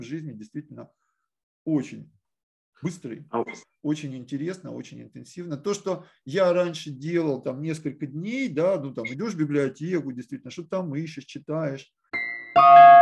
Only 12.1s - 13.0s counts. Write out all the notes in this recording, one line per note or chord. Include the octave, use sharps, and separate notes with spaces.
B6 C7
F5 C#6 D#6
G#6